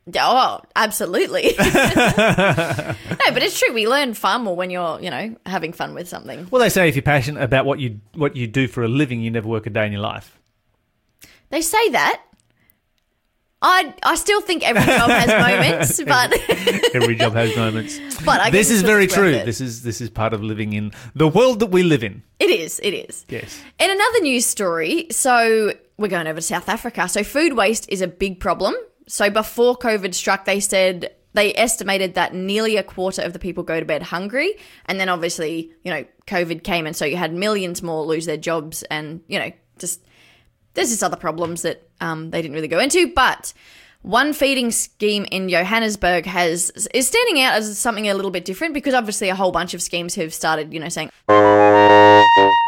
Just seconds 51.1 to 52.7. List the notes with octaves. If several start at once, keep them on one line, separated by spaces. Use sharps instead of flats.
G#2 C6
B5
G#5
A#5
G#2
G2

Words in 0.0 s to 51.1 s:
oh, absolutely. no, but it's true. We learn far more when you're, you know, having fun with something. Well, they say if you're passionate about what you what you do for a living, you never work a day in your life. They say that. I I still think every job has moments, but Every job has moments. but I this is very true. it. This is this is part of living in the world that we live in. It is. It is. Yes. In another news story, so we're going over to South Africa. So food waste is a big problem. So before COVID struck, they said they estimated that nearly a quarter of the people go to bed hungry, and then obviously, you know, COVID came, and so you had millions more lose their jobs, and you know, just there's just other problems that um, they didn't really go into, but. One feeding scheme in Johannesburg has is standing out as something a little bit different because obviously a whole bunch of schemes have started, you know, saying,